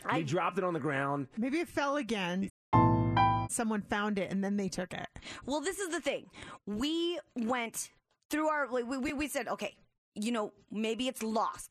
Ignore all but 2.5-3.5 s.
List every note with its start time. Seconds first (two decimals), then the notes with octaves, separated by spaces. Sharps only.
2.73 B1 A2 E3 A5 C6
3.17 G5 B5